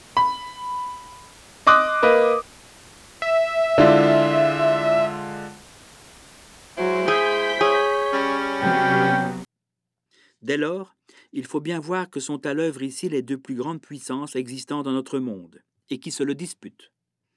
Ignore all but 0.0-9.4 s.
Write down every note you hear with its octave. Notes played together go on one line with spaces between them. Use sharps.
B5
D#5 C6 D6 D#6 F#6
A#3 B4 D#5
E5
D3 G#3 E4 F4 D5
F#3 G#3 E4 C5
G#4 G6 B6
G#4 C#5
G3 C#4
C3 F#3 B3 G5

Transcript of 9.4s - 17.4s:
Dès lors, il faut bien voir que sont à l'œuvre ici les deux plus grandes puissances existant dans notre monde, et qui se le disputent.